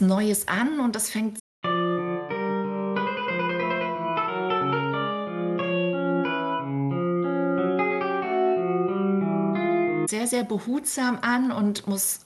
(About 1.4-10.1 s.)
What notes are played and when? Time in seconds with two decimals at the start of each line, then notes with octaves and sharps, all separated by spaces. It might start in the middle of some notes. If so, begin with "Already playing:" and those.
1.64 F3 D5
1.98 D3
2.30 G3 A#4
2.64 D3
2.96 G#3 B4
3.07 C5
3.17 B4
3.28 F3 C5
3.39 B4
3.49 C5
3.60 A3 B4
3.70 C5
3.81 B4
3.95 E3
4.17 A4
4.28 F#3 A#4
4.50 A4
4.61 C#3
4.73 A#4
4.93 G#3 D5
5.27 F3
5.59 F3 C#5
5.93 C#4
6.25 E3 B4
6.59 C#3
6.91 F3
7.24 C#4
7.58 F#3
7.79 G#4
7.90 C#4
8.01 G4
8.22 A3 F#4
8.56 F3
8.88 G3
9.21 E3
9.55 G#3 F4
9.87 D#3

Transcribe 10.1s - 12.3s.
sehr, sehr behutsam an und muss